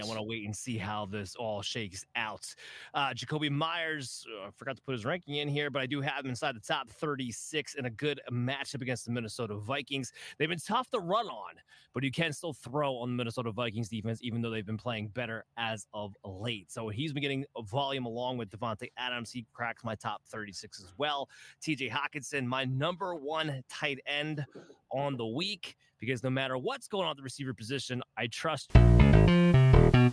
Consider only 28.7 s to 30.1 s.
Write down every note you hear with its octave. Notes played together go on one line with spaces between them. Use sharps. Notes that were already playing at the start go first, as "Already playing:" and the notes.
A#1
C#2
G#1
F3
C3
D#1
B2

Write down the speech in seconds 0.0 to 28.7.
I want to wait and see how this all shakes out. Uh, Jakobi Meyers, uh, I forgot to put his ranking in here, but I do have him inside the top 36 in a good matchup against the Minnesota Vikings. They've been tough to run on, but you can still throw on the Minnesota Vikings defense, even though they've been playing better as of late. So he's been getting volume along with Davante Adams. He cracks my top 36 as well. TJ Hockenson, my number one tight end on the week because no matter what's going on at the receiver position, I trust